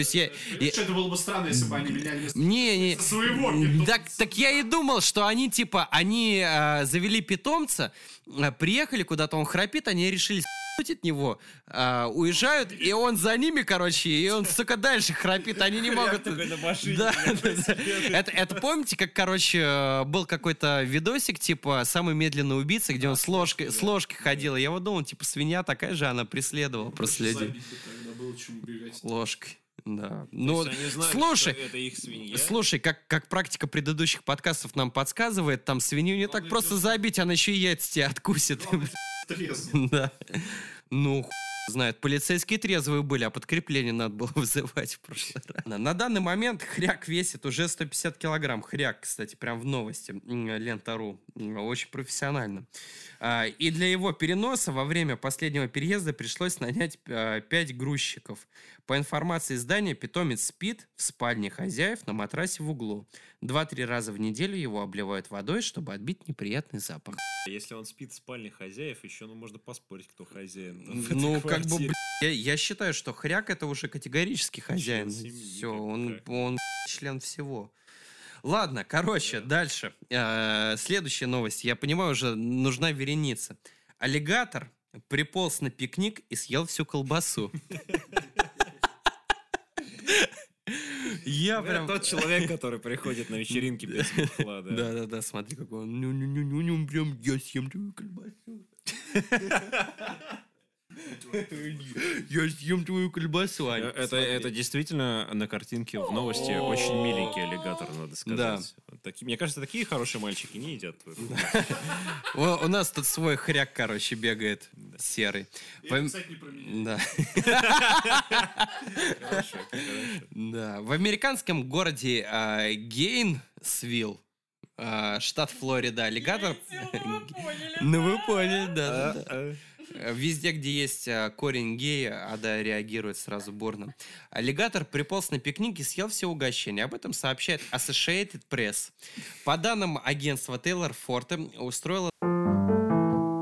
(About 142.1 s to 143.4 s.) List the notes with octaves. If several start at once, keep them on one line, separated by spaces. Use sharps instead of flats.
F3
G2
A3
E3
E3